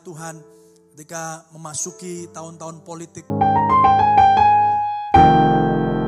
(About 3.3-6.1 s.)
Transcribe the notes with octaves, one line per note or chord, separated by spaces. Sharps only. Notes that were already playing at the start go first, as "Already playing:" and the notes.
Already playing: G#2 D#3 G#3 C#4
G5
A#5
C6
G5
G#5
G5
G#5
F1 F2 D#3 G5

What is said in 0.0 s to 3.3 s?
Tuhan, ketika memasuki tahun-tahun politik